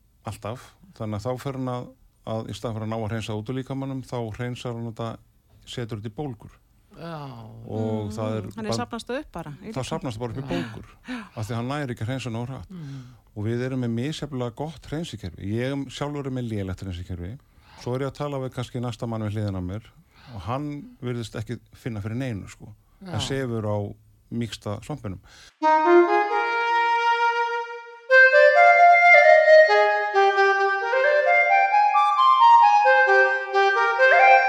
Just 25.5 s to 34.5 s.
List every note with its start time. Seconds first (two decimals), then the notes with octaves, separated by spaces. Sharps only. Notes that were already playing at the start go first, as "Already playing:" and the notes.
25.61 D#4
25.83 F4
26.06 G#4
26.29 A#4
28.09 C5
28.32 D5
28.55 F5
28.77 F5
29.00 F5
29.14 D5
29.23 D#5
29.45 D#5
29.68 G#4
30.13 G4
30.35 G4
30.58 G4
30.80 A#4
30.92 C5
31.04 D5
31.25 F5
31.49 G5
31.71 G#5
31.93 D6
32.17 C6
32.39 A#5
32.61 G#5
32.84 C5
33.06 G4
33.52 G4
33.74 A#4
33.97 C5
34.11 F5
34.19 G5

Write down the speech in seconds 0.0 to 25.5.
alltaf. Þannig að þá fer hann að, að í stað fyrir að ná að hreinsa út úr líkamannum þá hreinsar hann þetta setur þetta í bólgur. Já, og það er Hann er sapnast upp bara. það líkamann. sapnast bara upp í bólgur af því að hann næri ekki að hreinsa nóg hratt og við erum með misjaflega gott hreinsikerfi. Ég er sjálfur er með lélegt hreinsikerfi. Svo er ég að tala við kannski næsta mann við hliðina á mér. Og hann virðist ekki finna fyrir neinu sko. Hann sefur á mýksta svampinum.